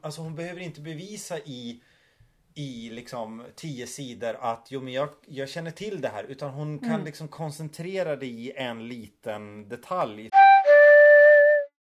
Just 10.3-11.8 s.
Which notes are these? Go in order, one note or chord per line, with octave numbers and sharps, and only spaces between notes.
G5
D5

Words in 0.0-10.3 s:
Alltså hon behöver inte bevisa i i liksom tio sidor att jo men jag, jag känner till det här. Utan hon kan mm. liksom koncentrera det i en liten detalj.